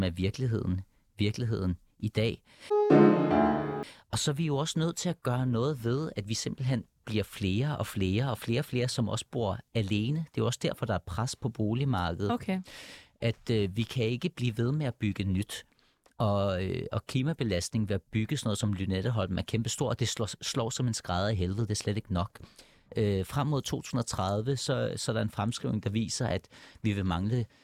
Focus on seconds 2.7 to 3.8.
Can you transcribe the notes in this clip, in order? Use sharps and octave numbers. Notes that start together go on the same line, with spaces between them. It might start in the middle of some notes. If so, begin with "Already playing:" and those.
Already playing: G#4
D3 F3 G#3 D#4
D2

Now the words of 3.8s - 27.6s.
Og så er vi jo også nødt til at gøre noget ved, at vi simpelthen bliver flere og flere og flere og flere, som også bor alene. Det er jo også derfor, der er pres på boligmarkedet Okay. at øh, vi kan ikke blive ved med at bygge nyt. Og, øh, og klimabelastning ved at bygge sådan noget som Lynetteholm er kæmpestor, og det slår, slår som en skrædder i helvede, det er slet ikke nok. Øh, frem mod 2030, så, så er der en fremskrivning, der viser, at vi vil mangle